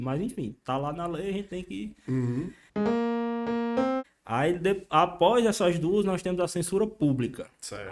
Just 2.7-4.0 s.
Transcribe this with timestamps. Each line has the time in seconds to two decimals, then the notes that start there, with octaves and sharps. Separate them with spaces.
2.76 G#3
2.86 A#3
3.47 A#3
3.77 C4